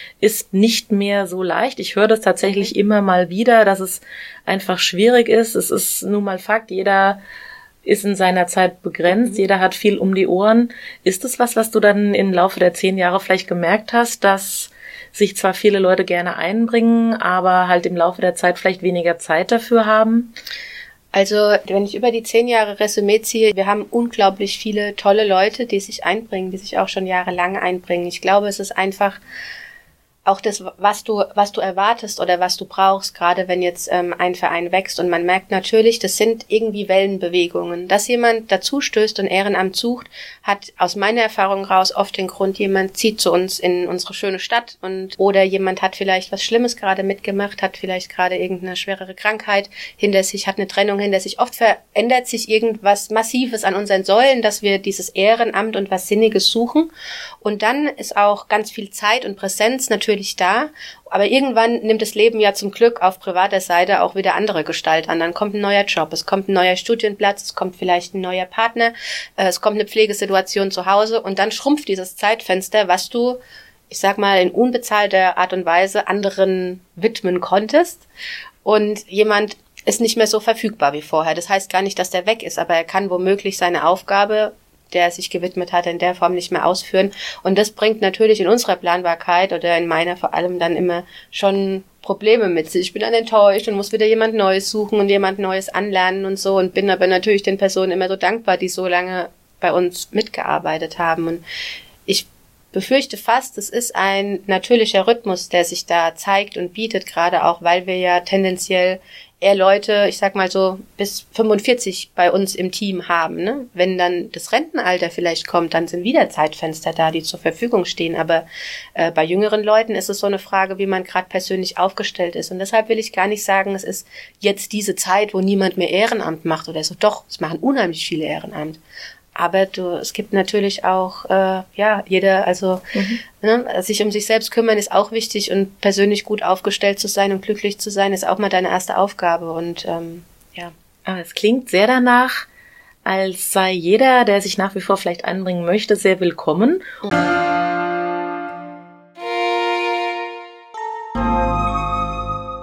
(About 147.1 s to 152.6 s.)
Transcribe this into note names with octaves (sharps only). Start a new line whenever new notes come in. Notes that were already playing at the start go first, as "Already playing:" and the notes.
F3 D4 F4
F4 A#4
A4 A#5
G#1 F3 A#3 C4 D#6
C#6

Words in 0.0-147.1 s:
ist nicht mehr so leicht. Ich höre das tatsächlich mhm. immer mal wieder, dass es einfach schwierig ist. Es ist nun mal Fakt, jeder ist in seiner Zeit begrenzt, mhm. jeder hat viel um die Ohren. Ist es was, was du dann im Laufe der zehn Jahre vielleicht gemerkt hast, dass sich zwar viele Leute gerne einbringen, aber halt im Laufe der Zeit vielleicht weniger Zeit dafür haben? Also, wenn ich über die zehn Jahre Resümee ziehe, wir haben unglaublich viele tolle Leute, die sich einbringen, die sich auch schon jahrelang einbringen. Ich glaube, es ist einfach auch das, was du, was du erwartest oder was du brauchst, gerade wenn jetzt ähm, ein Verein wächst und man merkt natürlich, das sind irgendwie Wellenbewegungen. Dass jemand dazu stößt und Ehrenamt sucht, hat aus meiner Erfahrung raus oft den Grund, jemand zieht zu uns in unsere schöne Stadt und oder jemand hat vielleicht was Schlimmes gerade mitgemacht, hat vielleicht gerade irgendeine schwerere Krankheit hinter sich, hat eine Trennung hinter sich. Oft verändert sich irgendwas Massives an unseren Säulen, dass wir dieses Ehrenamt und was Sinniges suchen. Und dann ist auch ganz viel Zeit und Präsenz natürlich natürlich da, aber irgendwann nimmt das Leben ja zum Glück auf privater Seite auch wieder andere Gestalt an. Dann kommt ein neuer Job, es kommt ein neuer Studienplatz, es kommt vielleicht ein neuer Partner, äh, es kommt eine Pflegesituation zu Hause und dann schrumpft dieses Zeitfenster, was du ich sag mal, in unbezahlter Art und Weise anderen widmen konntest. Und jemand ist nicht mehr so verfügbar wie vorher. Das heißt gar nicht, dass der weg ist, aber er kann womöglich seine Aufgabe der er sich gewidmet hat, in der Form nicht mehr ausführen. Und das bringt natürlich in unserer Planbarkeit oder in meiner vor allem dann immer schon Probleme mit sich. Ich bin dann enttäuscht und muss wieder jemand Neues suchen und jemand Neues anlernen und so und bin aber natürlich den Personen immer so dankbar, die so lange bei uns mitgearbeitet haben. Und befürchte fast, es ist ein natürlicher Rhythmus, der sich da zeigt und bietet, gerade auch, weil wir ja tendenziell eher Leute, ich sag mal so, bis 45 bei uns im Team haben. Ne? Wenn dann das Rentenalter vielleicht kommt, dann sind wieder Zeitfenster da, die zur Verfügung stehen. Aber äh, bei jüngeren Leuten ist es so eine Frage, wie man gerade persönlich aufgestellt ist. Und deshalb will ich gar nicht sagen, es ist jetzt diese Zeit, wo niemand mehr Ehrenamt macht oder so. Doch, es machen unheimlich viele Ehrenamt. Aber du, es gibt natürlich auch, äh, ja, jeder, also mhm. ne, sich um sich selbst kümmern ist auch wichtig und persönlich gut aufgestellt zu sein und glücklich zu sein, ist auch mal deine erste Aufgabe. Und ähm, ja. Aber es klingt sehr danach, als sei jeder, der sich nach wie vor vielleicht einbringen möchte, sehr willkommen mhm.